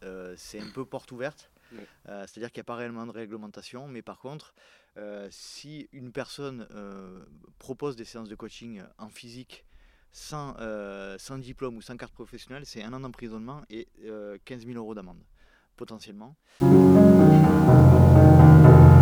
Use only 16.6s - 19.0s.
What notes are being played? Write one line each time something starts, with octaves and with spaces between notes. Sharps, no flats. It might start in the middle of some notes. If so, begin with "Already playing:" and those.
Already playing: F#2 C#3 F3
F#2
G#3
D#3
D#2
F1
F1
D#3
D#2
F1